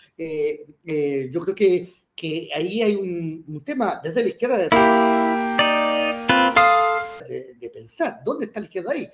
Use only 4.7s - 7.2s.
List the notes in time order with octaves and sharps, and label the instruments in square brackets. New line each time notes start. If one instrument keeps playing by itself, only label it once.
[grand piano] A#3 G4 [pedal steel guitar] E4
[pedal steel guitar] D#4 D5
C4 F4 B4
[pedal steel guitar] A4 C6 D#6 [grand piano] F5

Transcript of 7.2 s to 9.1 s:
de- de pensar, ¿dónde está la izquierda ahí?